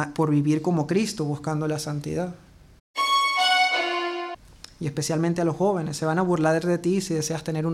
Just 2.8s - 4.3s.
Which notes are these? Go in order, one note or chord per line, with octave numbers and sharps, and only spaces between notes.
C#6
F#5
F4